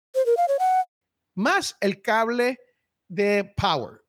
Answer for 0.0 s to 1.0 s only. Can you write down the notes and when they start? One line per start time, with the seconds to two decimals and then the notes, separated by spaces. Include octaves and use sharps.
0.15 C5
0.26 A#4
0.37 F5
0.48 C#5
0.59 F#5